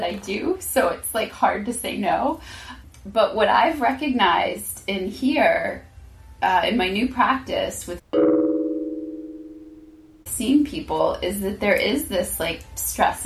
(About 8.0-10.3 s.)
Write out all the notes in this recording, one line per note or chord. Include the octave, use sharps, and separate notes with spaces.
D#4 E4 G#4 B4 C#5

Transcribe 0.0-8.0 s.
I do, so it's like hard to say no. But what I've recognized in here uh, in my new practice with